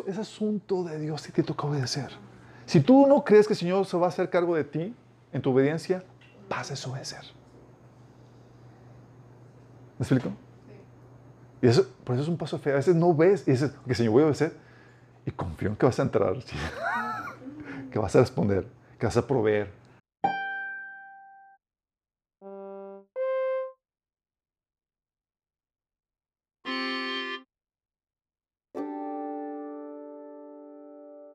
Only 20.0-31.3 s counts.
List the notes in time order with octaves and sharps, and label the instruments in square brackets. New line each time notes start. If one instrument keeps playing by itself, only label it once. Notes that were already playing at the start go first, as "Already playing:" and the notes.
[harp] G5
[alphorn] G3
C5
[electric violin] C4 C#7 [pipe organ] F4 G4 C6
[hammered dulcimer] D4 G4 A4 D5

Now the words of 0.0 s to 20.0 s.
Es asunto de Dios y te toca obedecer. Si tú no crees que el Señor se va a hacer cargo de ti en tu obediencia, vas a desobedecer. ¿Me explico? Y eso, por eso es un paso feo. A veces no ves y dices, que Señor, voy a obedecer. Y confío en que vas a entrar, que vas a responder, que vas a proveer,